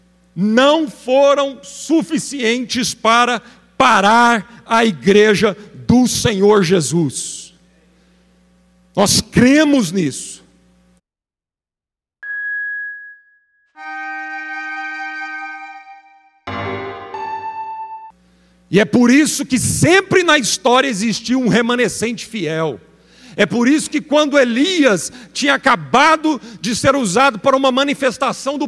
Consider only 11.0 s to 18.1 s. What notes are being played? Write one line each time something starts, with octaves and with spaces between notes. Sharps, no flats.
G#6
D#4 G5
G#1
G4
A5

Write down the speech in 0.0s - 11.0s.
não foram suficientes para parar a igreja do Senhor Jesus. Nós cremos nisso.